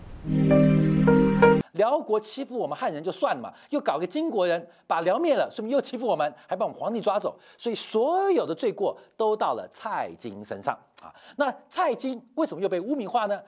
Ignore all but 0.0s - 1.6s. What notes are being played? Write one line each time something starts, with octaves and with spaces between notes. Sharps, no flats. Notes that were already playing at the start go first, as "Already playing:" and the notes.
D#3 G3 C4
D5
A#4
A#4